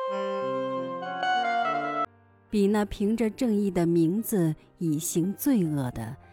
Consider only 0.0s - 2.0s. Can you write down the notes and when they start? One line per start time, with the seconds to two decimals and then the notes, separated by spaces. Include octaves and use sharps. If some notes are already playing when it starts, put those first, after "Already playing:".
Already playing: C5
0.10 G3
0.41 C3
0.71 F3
1.02 C#4 F#5
1.23 F#5
1.33 A#3
1.43 F5
1.63 D3 E5
1.74 F5
1.85 E5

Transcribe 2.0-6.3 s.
比那凭着正义的名字以行罪恶的